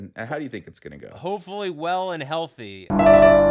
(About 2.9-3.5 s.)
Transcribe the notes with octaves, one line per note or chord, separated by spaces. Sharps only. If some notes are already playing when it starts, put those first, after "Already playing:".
Already playing: G1 G2 G3 E4
E5
D5
E5
D5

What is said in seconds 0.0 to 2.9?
And, how do you think it's gonna go? Hopefully, well and healthy.